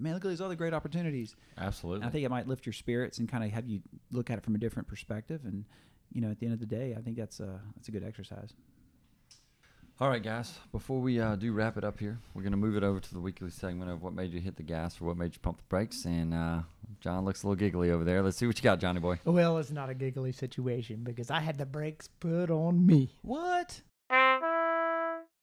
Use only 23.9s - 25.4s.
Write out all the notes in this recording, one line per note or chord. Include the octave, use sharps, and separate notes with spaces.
C4
E4